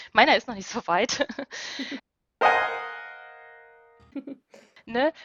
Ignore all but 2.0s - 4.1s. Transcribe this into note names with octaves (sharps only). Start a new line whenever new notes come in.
A#4 C5 D#5 F5 F#5 G#5